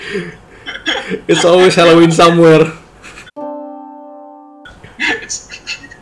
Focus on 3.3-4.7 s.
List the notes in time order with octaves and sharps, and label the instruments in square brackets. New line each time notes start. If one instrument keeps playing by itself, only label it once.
[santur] C4 D4